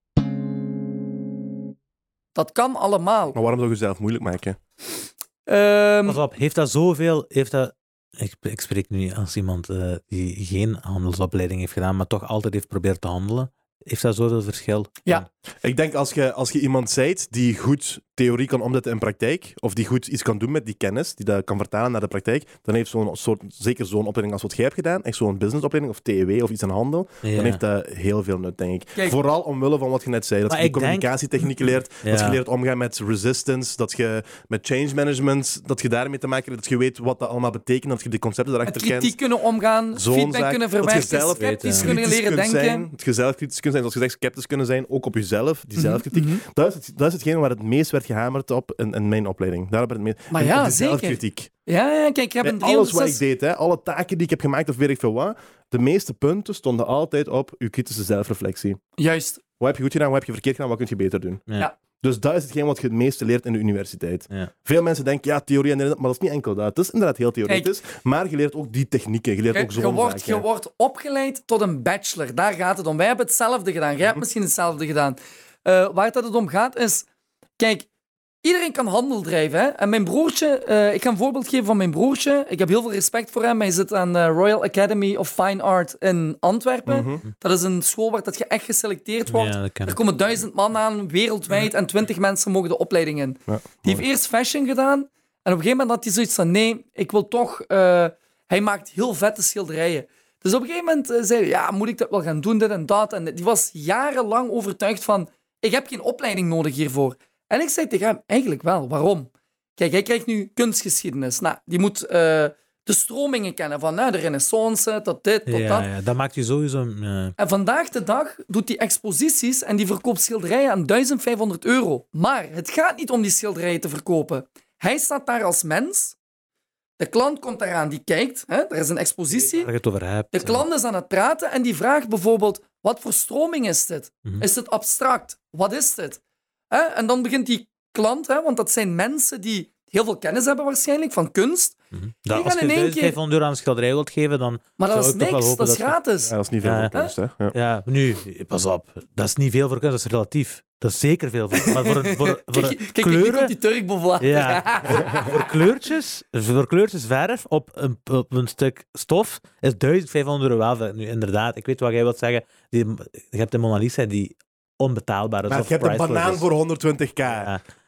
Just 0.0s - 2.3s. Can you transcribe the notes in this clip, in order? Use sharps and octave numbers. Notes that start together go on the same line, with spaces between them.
C#3 G#3 C4